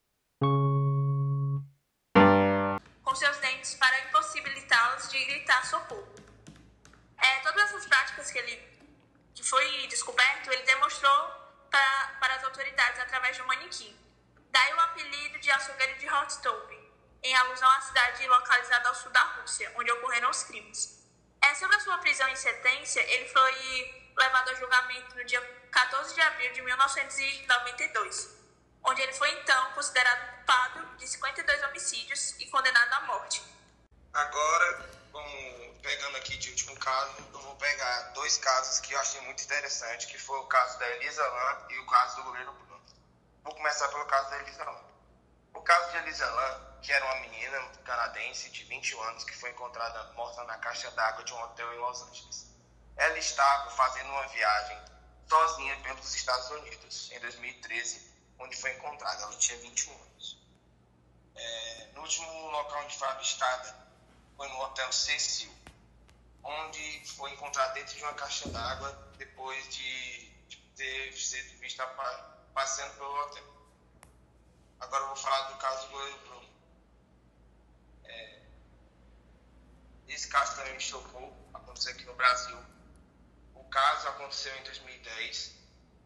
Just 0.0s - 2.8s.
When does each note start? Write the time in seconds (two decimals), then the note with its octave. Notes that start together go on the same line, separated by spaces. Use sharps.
0.41 C#3 C#6
2.15 G2 D5 A#5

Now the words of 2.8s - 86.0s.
com seus dentes para impossibilitá-las de gritar socorro. É, todas essas práticas que ele que foi descoberto, ele demonstrou pra, para as autoridades através de um manequim. Daí o apelido de açougueiro de Rostov, em alusão à cidade localizada ao sul da Rússia, onde ocorreram os crimes. É, sobre a sua prisão em sentença, ele foi levado a julgamento no dia 14 de abril de 1992, onde ele foi então considerado culpado de 52 homicídios e condenado à morte. Agora, bom, pegando aqui de último caso, eu vou pegar dois casos que eu achei muito interessante, que foi o caso da Elisa Lam e o caso do goleiro Bruno. Vou começar pelo caso da Elisa Lam. O caso de Elisa Lam, que era uma menina canadense de 21 anos que foi encontrada morta na caixa d'água de um hotel em Los Angeles. Ela estava fazendo uma viagem sozinha pelos Estados Unidos em 2013, onde foi encontrada. Ela tinha 21 anos. É, no último local onde foi avistada foi no Hotel Cecil, onde foi encontrada dentro de uma caixa d'água depois de, de ter sido vista passeando pelo hotel. Agora eu vou falar do caso do goleiro Bruno. É, esse caso também me chocou, aconteceu aqui no Brasil. O caso aconteceu em 2010,